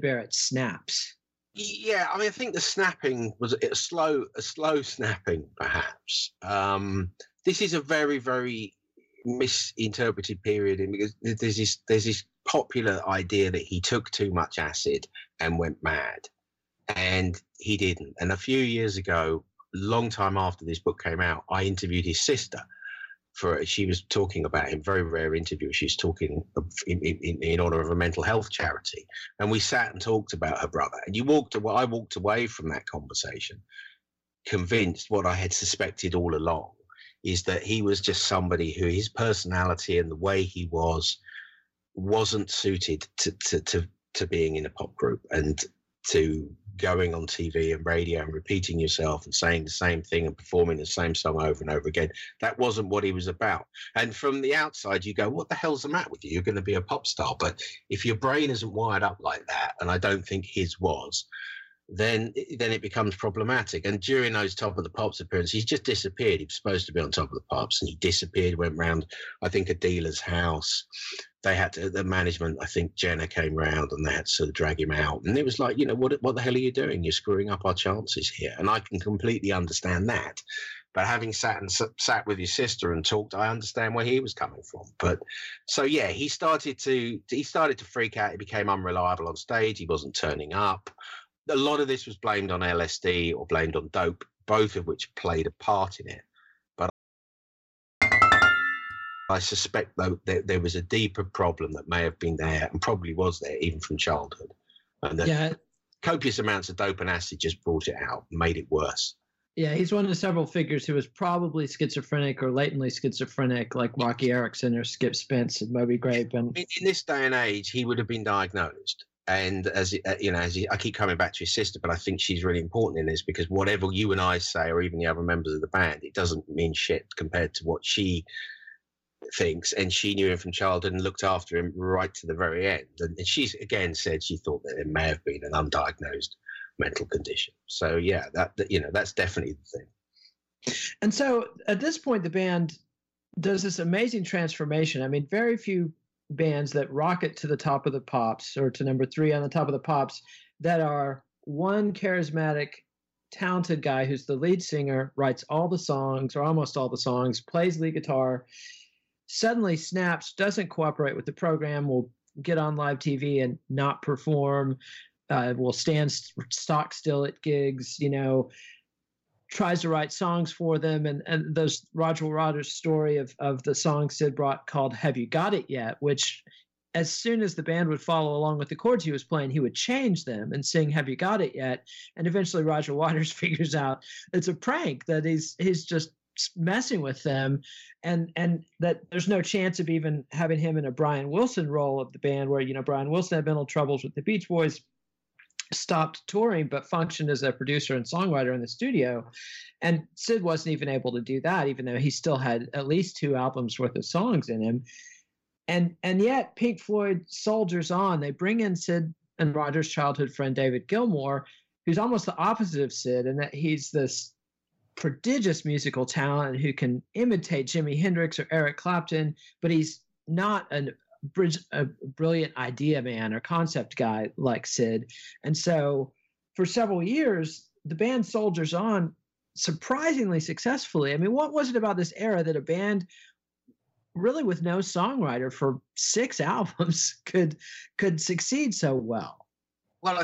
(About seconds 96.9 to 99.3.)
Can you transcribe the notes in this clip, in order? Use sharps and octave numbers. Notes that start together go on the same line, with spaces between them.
C7
B6
E6
A6
F6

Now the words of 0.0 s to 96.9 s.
Barrett snaps. Yeah, I mean, I think the snapping was a slow, a slow snapping, perhaps. Um, this is a very, very misinterpreted period in because there's this there's this popular idea that he took too much acid and went mad, and he didn't. And a few years ago, long time after this book came out, I interviewed his sister for she was talking about him very rare interview she's talking in, in, in honor of a mental health charity. And we sat and talked about her brother. And you walked away i walked away from that conversation convinced what i had suspected all along is that he was just somebody who his personality and the way he was wasn't suited to to to, to being in a pop group and to going on TV and radio and repeating yourself and saying the same thing and performing the same song over and over again. That wasn't what he was about. And from the outside, you go, What the hell's the matter with you? You're going to be a pop star. But if your brain isn't wired up like that, and I don't think his was, then then it becomes problematic. And during those top of the pops appearances, he's just disappeared. He was supposed to be on top of the pops, and he disappeared. Went round, I think, a dealer's house. They had to, the management. I think Jenner came round, and they had to sort of drag him out. And it was like, you know, what what the hell are you doing? You're screwing up our chances here. And I can completely understand that. But having sat and sat with his sister and talked, I understand where he was coming from. But so yeah, he started to he started to freak out. He became unreliable on stage. He wasn't turning up a lot of this was blamed on LSD or blamed on dope, both of which played a part in it. But